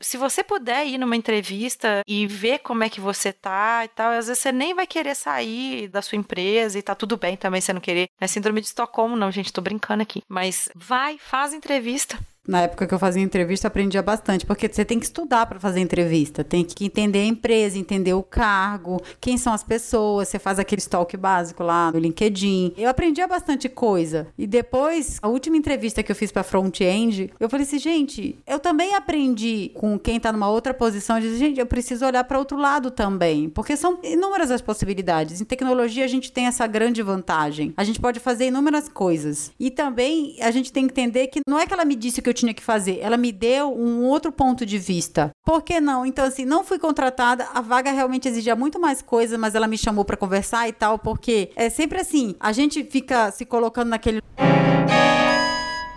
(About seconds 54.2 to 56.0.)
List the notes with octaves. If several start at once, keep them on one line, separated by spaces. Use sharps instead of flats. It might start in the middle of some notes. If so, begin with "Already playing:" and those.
C#3 E3 G3 C4 C#4
B3 D4 C#5 D#5 G5 G#5
B5 G#6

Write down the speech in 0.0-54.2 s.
Se você puder ir numa entrevista e ver como é que você tá e tal, às vezes você nem vai querer sair da sua empresa e tá tudo bem também você não querer. Não é síndrome de Estocolmo, não, gente, tô brincando aqui. Mas vai, faz entrevista. Na época que eu fazia entrevista, aprendia bastante, porque você tem que estudar para fazer entrevista, tem que entender a empresa, entender o cargo, quem são as pessoas, você faz aquele stalk básico lá no LinkedIn. Eu aprendia bastante coisa. E depois, a última entrevista que eu fiz para front-end, eu falei assim, gente, eu também aprendi com quem tá numa outra posição, disse, gente, eu preciso olhar para outro lado também, porque são inúmeras as possibilidades. Em tecnologia a gente tem essa grande vantagem. A gente pode fazer inúmeras coisas. E também a gente tem que entender que não é que ela me disse que eu tinha que fazer, ela me deu um outro ponto de vista. Por que não? Então, assim, não fui contratada, a vaga realmente exigia muito mais coisa, mas ela me chamou para conversar e tal, porque é sempre assim, a gente fica se colocando naquele